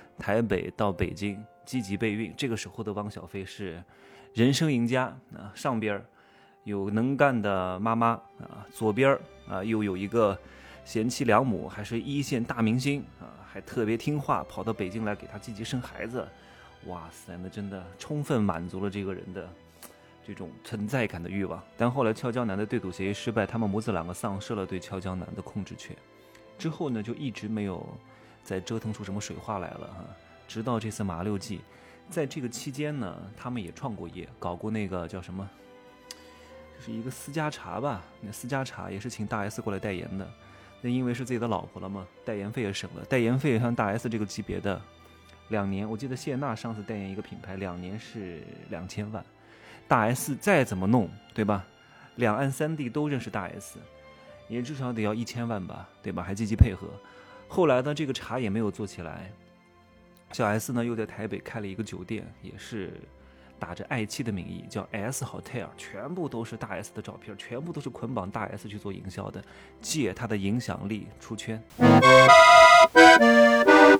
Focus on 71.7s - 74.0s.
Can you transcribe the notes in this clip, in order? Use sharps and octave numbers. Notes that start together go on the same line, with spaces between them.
A2 D#3 A#3 B3
C3 C5 C#6
E5 F5 B5 D#6
E4 B4 F#5 B5 G6
A#3 D5
D4 D#4 G4 B4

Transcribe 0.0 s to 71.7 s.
台北到北京积极备孕，这个时候的汪小菲是人生赢家啊！上边有能干的妈妈啊，左边啊又有一个贤妻良母，还是一线大明星啊，还特别听话，跑到北京来给他积极生孩子。哇塞，那真的充分满足了这个人的这种存在感的欲望。但后来俏江南的对赌协议失败，他们母子两个丧失了对俏江南的控制权，之后呢就一直没有。再折腾出什么水花来了哈？直到这次马六记，在这个期间呢，他们也创过业，搞过那个叫什么？就是一个私家茶吧？那私家茶也是请大 S 过来代言的。那因为是自己的老婆了嘛，代言费也省了。代言费像大 S 这个级别的，两年我记得谢娜上次代言一个品牌，两年是两千万。大 S 再怎么弄，对吧？两岸三地都认识大 S，也至少得要一千万吧，对吧？还积极配合。后来呢，这个茶也没有做起来。小 S 呢，又在台北开了一个酒店，也是 打着爱妻的名义叫 S Hotel，全部都是大 S 的照片，全部都是捆绑大 S 去做营销的，借他的影响力出圈。